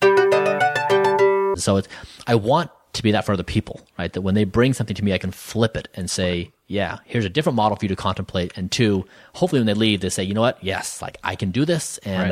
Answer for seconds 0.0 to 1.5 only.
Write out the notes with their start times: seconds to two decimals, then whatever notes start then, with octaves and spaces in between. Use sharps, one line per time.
0.02 G3 G4
0.17 F#4
0.32 D3 D#5
0.46 D#5
0.60 D3 F#5
0.76 A5
0.90 G3 G5
1.04 A5
1.19 G3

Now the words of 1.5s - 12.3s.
And so it's I want to be that for other people, right? That when they bring something to me, I can flip it and say, yeah, here's a different model for you to contemplate. And two, hopefully when they leave, they say, you know what? Yes, like I can do this and Right.